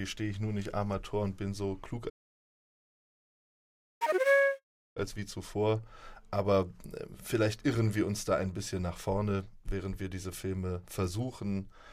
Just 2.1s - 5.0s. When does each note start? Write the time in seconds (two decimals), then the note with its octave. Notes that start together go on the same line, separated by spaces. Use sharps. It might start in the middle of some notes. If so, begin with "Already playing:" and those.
4.02 A#5
4.07 D#5
4.13 F#4
4.19 C5
4.25 C#5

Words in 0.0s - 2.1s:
die stehe ich nur nicht Amateur und bin so klug